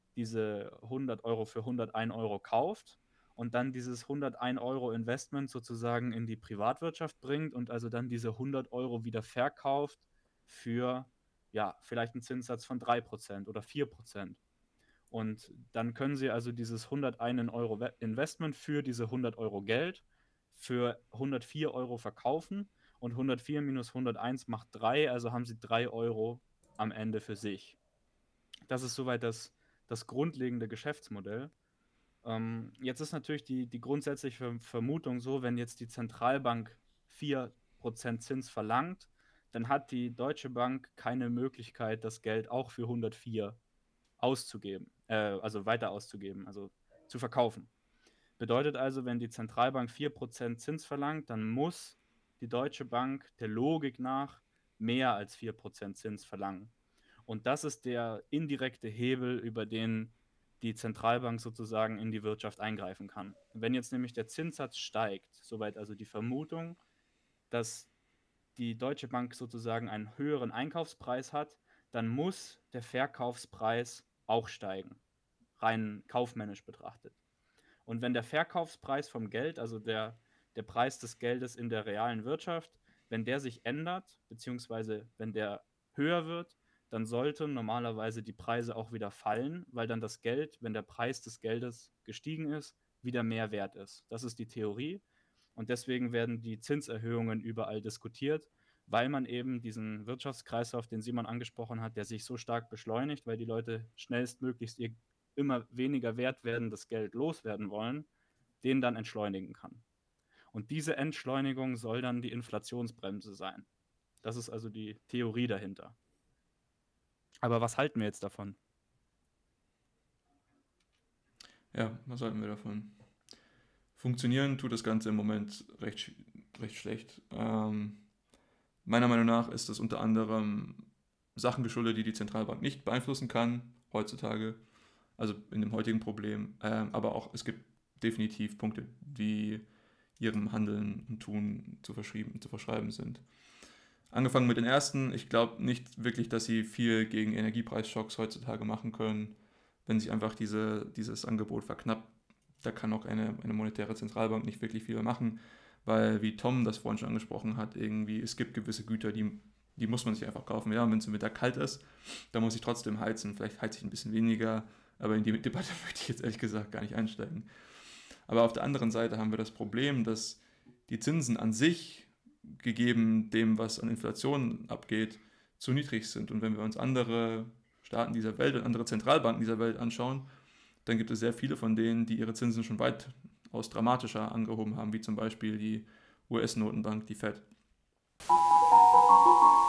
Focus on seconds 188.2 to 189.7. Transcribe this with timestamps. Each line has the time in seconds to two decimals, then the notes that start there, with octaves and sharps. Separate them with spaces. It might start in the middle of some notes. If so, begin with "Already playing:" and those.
188.29 F4 G#5 B5
188.51 G#5 B5
188.62 B4
188.72 F#5 A#5
188.94 B4 G#5 B5
189.09 A#5 C#6
189.25 F4 G#5 B5
189.42 A#5 C#6